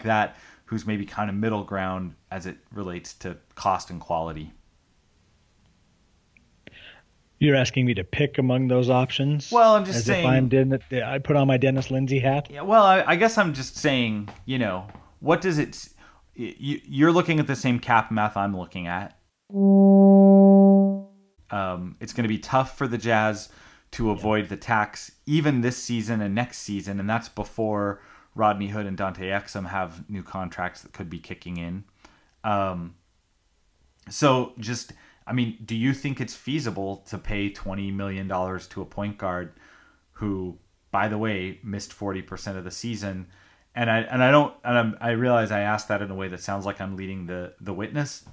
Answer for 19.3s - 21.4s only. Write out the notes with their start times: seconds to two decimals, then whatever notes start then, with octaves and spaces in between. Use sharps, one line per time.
19.53 G3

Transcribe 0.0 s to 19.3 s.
that who's maybe kind of middle ground as it relates to cost and quality. You're asking me to pick among those options. Well, I'm just as saying. If I'm Den- I put on my Dennis Lindsey hat. Yeah. Well, I, I guess I'm just saying. You know, what does it? You, you're looking at the same cap math I'm looking at.